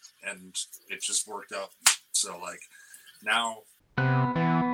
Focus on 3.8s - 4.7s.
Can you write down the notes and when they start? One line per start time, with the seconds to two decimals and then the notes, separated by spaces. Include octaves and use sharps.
3.98 C3 B3 F#6
4.36 E3 B3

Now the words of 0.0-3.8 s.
and it just worked out. So like now,